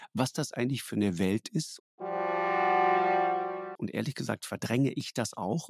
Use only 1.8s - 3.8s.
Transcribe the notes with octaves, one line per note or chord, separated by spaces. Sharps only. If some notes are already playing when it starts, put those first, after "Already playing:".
F3 G3 F#4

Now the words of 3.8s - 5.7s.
Und ehrlich gesagt verdränge ich das auch.